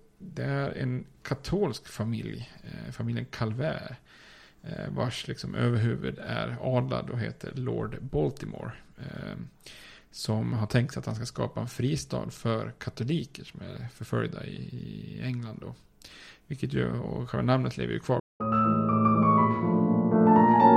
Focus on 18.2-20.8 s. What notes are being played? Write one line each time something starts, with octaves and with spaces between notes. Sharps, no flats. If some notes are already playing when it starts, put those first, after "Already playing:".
A2 D#6
E6
E3 G#3 D#6
A2 D6
D6
E3 G#3
C#6
A#2 B5
F3 A3 D4
A#2
F3 A3 D4
A5
A#2 A#5
G#5
F#3 A#3 C#4 A5